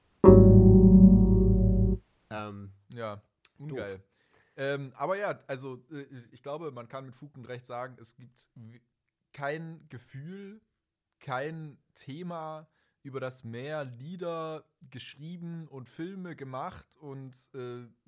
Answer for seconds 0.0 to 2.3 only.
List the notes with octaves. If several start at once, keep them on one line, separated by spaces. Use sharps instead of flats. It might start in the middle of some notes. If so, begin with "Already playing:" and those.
G#1 A2 F#3 G3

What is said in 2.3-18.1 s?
Ähm, Ja, ungeil. Ähm, aber ja, also äh, ich glaube, man kann mit Fug und Recht sagen, es gibt kein Gefühl, kein Thema, über das mehr Lieder geschrieben und Filme gemacht und äh,